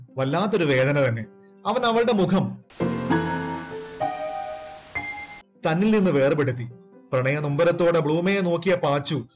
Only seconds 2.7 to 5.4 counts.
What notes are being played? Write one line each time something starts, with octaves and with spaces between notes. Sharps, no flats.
F1 F3 A#3 C5
F2 E3 A4 A#5 F#6 G#6
A4
D#5 F#5 G5
G#5 C7